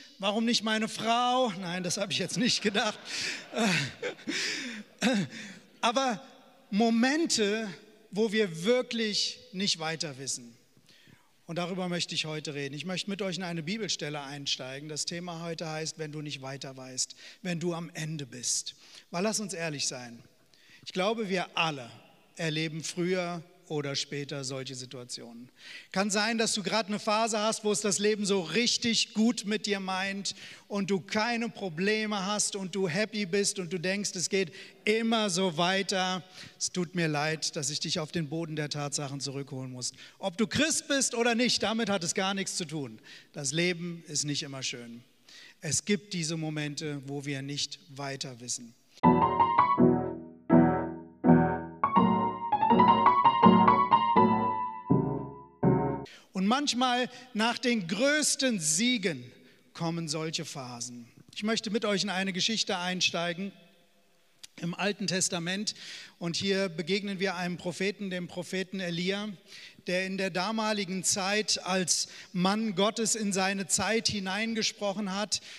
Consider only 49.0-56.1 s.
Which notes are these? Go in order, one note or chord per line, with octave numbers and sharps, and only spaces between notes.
E2 B2 F#3 B3 E4 A5 B5
A#5 C6
A#5 C6
B5 C#6
E2 B2 F#3 B3 E4
E2 B2 F#3 B3 E4
E2 B2 F#3 B3 E4
C#6
B1 A2 F#3 A#3 A#5 C6
G#5
A5
B1 A2 F#3 A#3 A#5
B5
A#5 C6
B5 C#6
A#5 C6
B1 A2 F#3 A#3 A#5 C6
B5 C#6
A#5 C6
B1 A2 F#3 A#3 A5 B5
C#2 C3 D#3 F#3
C#2 C3 D#3 F#3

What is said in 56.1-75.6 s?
Und manchmal nach den größten Siegen kommen solche Phasen. Ich möchte mit euch in eine Geschichte einsteigen im Alten Testament und hier begegnen wir einem Propheten, dem Propheten Elia, der in der damaligen Zeit als Mann Gottes in seine Zeit hineingesprochen hat,